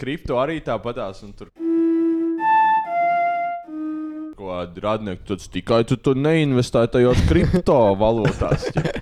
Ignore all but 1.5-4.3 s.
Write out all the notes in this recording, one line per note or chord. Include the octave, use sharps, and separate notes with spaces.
E4
A5
F5
D#4